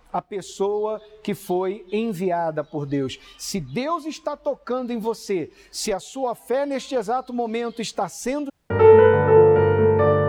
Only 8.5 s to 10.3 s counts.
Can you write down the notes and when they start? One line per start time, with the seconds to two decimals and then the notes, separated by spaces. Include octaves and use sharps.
8.70 G2 A#4
8.79 A4
8.89 A3 A#4
8.98 B4
9.13 D3
9.23 A#4
9.28 A4
9.35 F3
9.56 G2 A#4
9.78 A3
9.99 D3 D5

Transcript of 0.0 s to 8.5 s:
a pessoa que foi enviada por Deus. Se Deus está tocando em você, se a sua fé neste exato momento está sendo